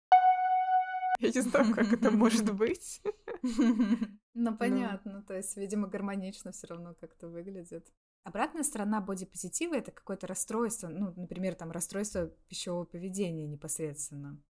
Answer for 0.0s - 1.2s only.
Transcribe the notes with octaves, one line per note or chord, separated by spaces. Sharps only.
F#5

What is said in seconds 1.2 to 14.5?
Я не знаю, как это может быть. Ну, понятно. То есть, видимо, гармонично все равно как-то выглядит. Обратная сторона бодипозитива— это какое-то расстройство, ну, например, там расстройство пищевого поведения непосредственно.